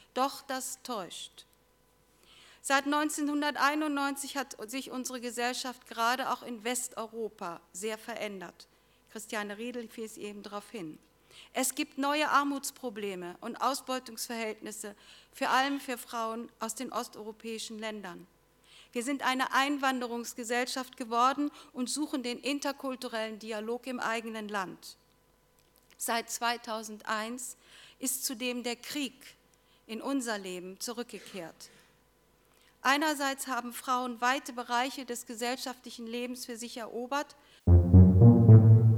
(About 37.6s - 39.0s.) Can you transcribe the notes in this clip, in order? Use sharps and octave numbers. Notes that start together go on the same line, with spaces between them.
F2
F#2
A#2
A2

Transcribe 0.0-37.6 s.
doch das täuscht. Seit 1991 hat sich unsere Gesellschaft gerade auch in Westeuropa sehr verändert. Christiane Riedel fiel eben darauf hin. Es gibt neue Armutsprobleme und Ausbeutungsverhältnisse, vor allem für Frauen aus den osteuropäischen Ländern. Wir sind eine Einwanderungsgesellschaft geworden und suchen den interkulturellen Dialog im eigenen Land. Seit 2001 ist zudem der Krieg in unser Leben zurückgekehrt. Einerseits haben Frauen weite Bereiche des gesellschaftlichen Lebens für sich erobert,